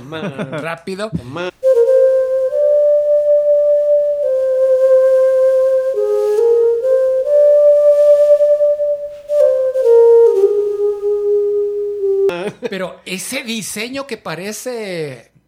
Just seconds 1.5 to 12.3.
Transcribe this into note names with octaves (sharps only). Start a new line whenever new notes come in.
C5
A#4
C5
D5
C5
G#4
A#4
C5
D5
D5
C5
C5
A#4
G#4
G4
G#4
G4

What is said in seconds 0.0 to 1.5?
Rápido.